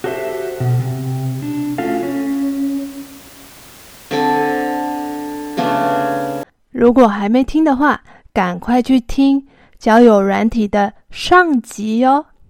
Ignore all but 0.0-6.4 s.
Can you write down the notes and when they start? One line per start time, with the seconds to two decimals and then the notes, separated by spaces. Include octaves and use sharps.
0.04 F#4 G4 A4 C5 D#5 E5
0.60 B2
0.80 C3
1.42 D4
1.78 A3 C#4 F4 F#4 A4 F5
2.03 C#4
4.11 D3 C4 A4 G#5
5.57 C#3 A3 B3 D4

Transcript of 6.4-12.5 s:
如果还没听的话，赶快去听交友软体的上集哦。